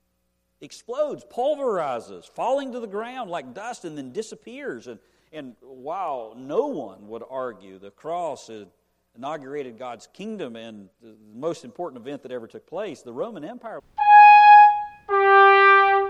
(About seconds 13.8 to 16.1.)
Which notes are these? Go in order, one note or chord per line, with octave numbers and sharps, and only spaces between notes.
G#5
G4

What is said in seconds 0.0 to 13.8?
explodes, pulverizes, falling to the ground like dust, and then disappears. And, and while no one would argue the cross inaugurated God's kingdom and the most important event that ever took place, the Roman Empire